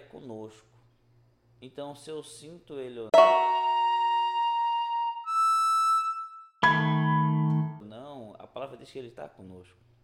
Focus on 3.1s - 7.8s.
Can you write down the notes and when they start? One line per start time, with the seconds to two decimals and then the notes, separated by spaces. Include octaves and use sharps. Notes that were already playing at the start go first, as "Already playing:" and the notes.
3.14 F#4 E5 A#5
5.27 E6
6.63 D#3 A3 B5 G#6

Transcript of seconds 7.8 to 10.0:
não, a palavra diz que ele está conosco,